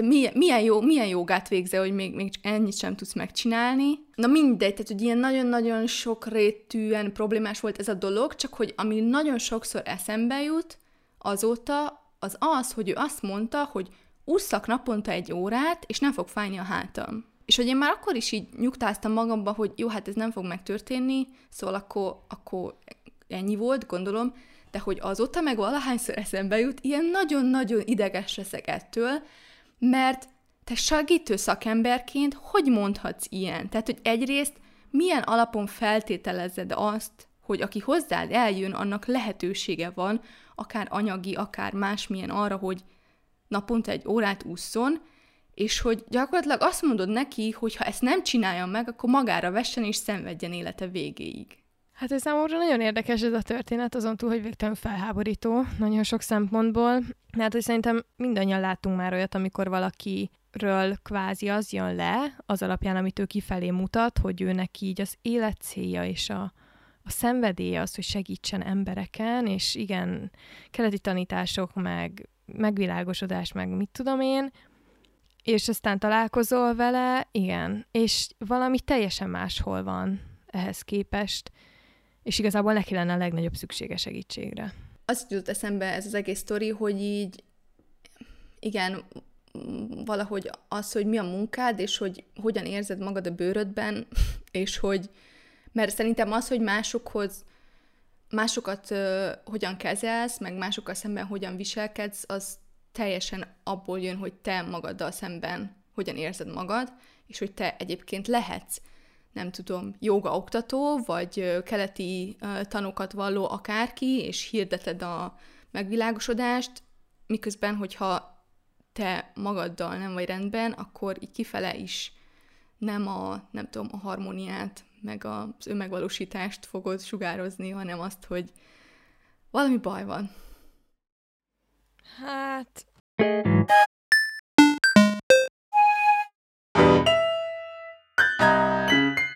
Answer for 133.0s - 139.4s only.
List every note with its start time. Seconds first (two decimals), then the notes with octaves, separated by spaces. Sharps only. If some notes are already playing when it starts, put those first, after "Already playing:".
133.19 A3 G#4 D#5
133.45 G#2 E3 F#3
133.70 D#5 G#5
134.12 A6
134.58 D4
134.84 G6
134.96 G#3
135.30 C5
135.73 G#5
136.75 E2 G2 B2 G3 B3
137.06 E5 F7
138.18 F#6 G6 A6
138.39 C2 D#5 A#5 G#6
138.88 C#3 B6 F#7
139.17 C7